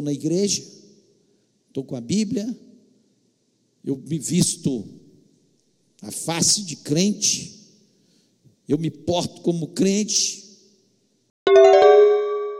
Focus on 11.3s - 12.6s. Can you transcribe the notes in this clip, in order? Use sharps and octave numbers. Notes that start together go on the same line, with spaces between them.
G4
E5
F#5
D5
G#4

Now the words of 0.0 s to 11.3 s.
na igreja, estou com a Bíblia, eu me visto a face de crente, eu me porto como crente,